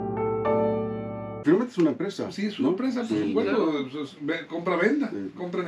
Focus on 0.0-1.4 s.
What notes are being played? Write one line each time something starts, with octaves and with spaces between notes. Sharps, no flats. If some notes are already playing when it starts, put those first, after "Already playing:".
Already playing: B1 A2 A3 G4
A4
B1 A2 A3 A4 D5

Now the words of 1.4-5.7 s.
finalmente es una empresa. Sí, es una empresa, por supuesto. compra-venda, compran